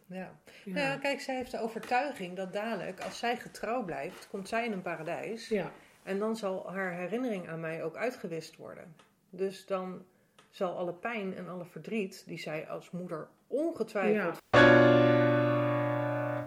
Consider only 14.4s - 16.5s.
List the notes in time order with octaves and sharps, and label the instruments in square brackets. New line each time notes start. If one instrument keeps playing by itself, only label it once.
[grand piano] B2 D4 F4 C#5 F#6 G#6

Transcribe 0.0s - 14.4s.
Ja. Ja, Nou ja, kijk, zij heeft de overtuiging dat dadelijk, als zij getrouw blijft, komt zij in een paradijs. ja, En dan zal haar herinnering aan mij ook uitgewist worden. Dus dan zal alle pijn en alle verdriet die zij als moeder ongetwijfeld Ja.